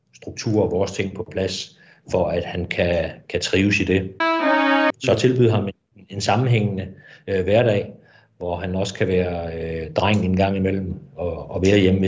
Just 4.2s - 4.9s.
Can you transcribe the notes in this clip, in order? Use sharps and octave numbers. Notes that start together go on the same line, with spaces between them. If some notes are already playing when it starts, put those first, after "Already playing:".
Already playing: E4
C#4 D#4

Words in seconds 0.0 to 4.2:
struktur og vores ting på plads, for at han kan, kan trives i det.